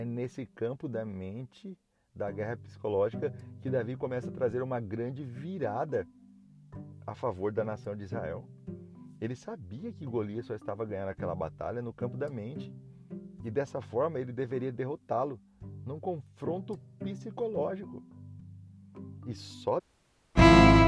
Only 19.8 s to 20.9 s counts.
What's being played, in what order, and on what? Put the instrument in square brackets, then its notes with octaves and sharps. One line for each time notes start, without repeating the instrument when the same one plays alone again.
[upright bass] G#1 G#2 [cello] F3 E4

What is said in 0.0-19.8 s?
nesse campo da mente, da guerra psicológica, que Davi começa a trazer uma grande virada a favor da nação de Israel. Ele sabia que Golias só estava ganhando aquela batalha no campo da mente. E dessa forma ele deveria derrotá-lo num confronto psicológico. E só